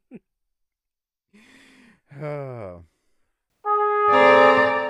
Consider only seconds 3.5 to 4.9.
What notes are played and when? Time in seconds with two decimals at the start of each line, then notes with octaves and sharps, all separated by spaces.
3.67 G#4
4.12 C4 A4 D5 A#5